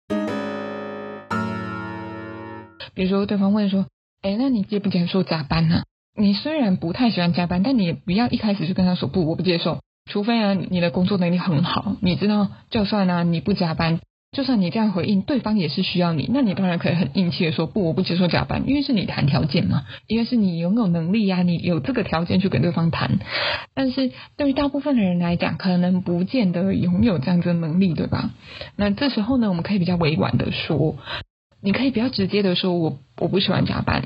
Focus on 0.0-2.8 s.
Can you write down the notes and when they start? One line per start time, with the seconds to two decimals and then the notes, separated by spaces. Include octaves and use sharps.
0.10 G#3 D4 D#4 G#4
0.28 G#1 G#3 C#4 B4
1.31 F#2 A2 E6 F6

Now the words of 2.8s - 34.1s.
比如说，对方问说，哎，那你接不接受加班呢？你虽然不太喜欢加班，但你也不要一开始就跟他说不，我不接受。除非啊，你的工作能力很好，你知道，就算啊你不加班，就算你这样回应，对方也是需要你，那你当然可以很硬气的说不，我不接受加班，因为是你谈条件嘛，因为是你拥有能力呀，你有这个条件去跟对方谈。但是对于大部分的人来讲，可能不见得拥有这样子的能力，对吧？那这时候呢，我们可以比较委婉的说。你可以比较直接的说，我我不喜欢加班。